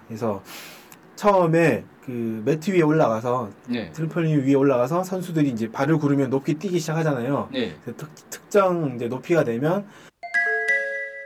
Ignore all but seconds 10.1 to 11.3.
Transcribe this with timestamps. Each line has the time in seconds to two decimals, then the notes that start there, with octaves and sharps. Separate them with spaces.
10.23 F5
10.34 G#6 B6
10.46 A4
10.68 C#5 G#6 B6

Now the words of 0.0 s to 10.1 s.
그래서 처음에 그 매트 위에 올라가서 네. 트램펄린 위에 올라가서 선수들이 이제 발을 구르면 높이 뛰기 시작하잖아요. 네. 특, 특정 이제 높이가 되면